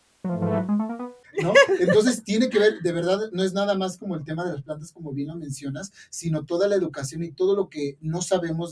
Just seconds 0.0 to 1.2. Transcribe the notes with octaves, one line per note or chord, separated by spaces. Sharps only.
F#3
G#2 E3 F3 A3
F3
F#3
G#3
A3
A#3
B3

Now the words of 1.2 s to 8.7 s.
¿no? Entonces tiene que ver, de verdad, no es nada más como el tema de las plantas, como bien lo mencionas, sino toda la educación y todo lo que no sabemos